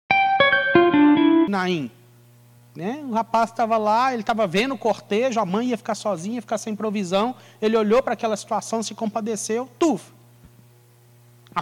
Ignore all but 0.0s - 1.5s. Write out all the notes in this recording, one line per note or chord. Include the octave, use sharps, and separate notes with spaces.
G5
C#5
G6
F4
D4
E4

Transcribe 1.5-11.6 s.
Naim, né? o rapaz estava lá, ele estava vendo o cortejo, a mãe ia ficar sozinha, ia ficar sem provisão, ele olhou para aquela situação, se compadeceu, tuf. A